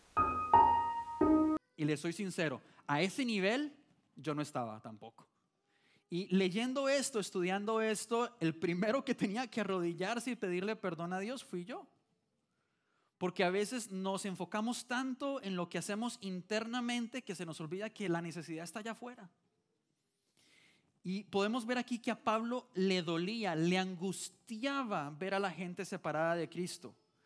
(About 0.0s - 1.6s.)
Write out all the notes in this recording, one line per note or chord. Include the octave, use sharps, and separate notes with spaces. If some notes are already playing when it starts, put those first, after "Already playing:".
D#6
A#5
D#4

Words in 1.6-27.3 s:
y le soy sincero, a ese nivel yo no estaba tampoco. Y leyendo esto, estudiando esto, el primero que tenía que arrodillarse y pedirle perdón a Dios fui yo. Porque a veces nos enfocamos tanto en lo que hacemos internamente que se nos olvida que la necesidad está allá afuera. Y podemos ver aquí que a Pablo le dolía, le angustiaba ver a la gente separada de Cristo.